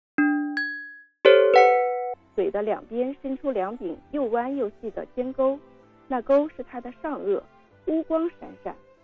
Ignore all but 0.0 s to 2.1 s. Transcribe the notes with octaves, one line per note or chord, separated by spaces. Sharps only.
D4
G#6
G4 A4 C5 C#5
B4 F#5 C#7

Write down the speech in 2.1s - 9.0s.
嘴的两边伸出两柄又弯又细的尖钩，那钩是它的上颚，乌光闪闪，